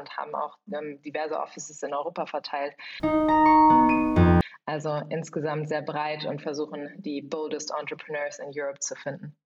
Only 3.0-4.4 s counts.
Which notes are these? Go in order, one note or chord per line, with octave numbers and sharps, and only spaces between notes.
D#4
A#5
C#6
B3
D#7
F2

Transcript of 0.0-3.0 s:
und haben auch ähm, diverse Offices in Europa verteilt.